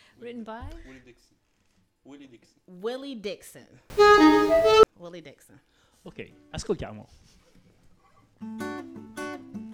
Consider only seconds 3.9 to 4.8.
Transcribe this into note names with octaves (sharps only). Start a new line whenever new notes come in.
G#4
D#4
G#4
E5
A4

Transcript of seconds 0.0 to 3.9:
Written by? Willie Dixon. Willie Dixon. Willie Dixon.